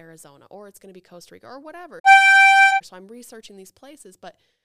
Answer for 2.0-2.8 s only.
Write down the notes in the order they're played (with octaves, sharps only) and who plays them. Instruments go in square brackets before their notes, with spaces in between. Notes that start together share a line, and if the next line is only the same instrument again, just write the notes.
[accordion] G5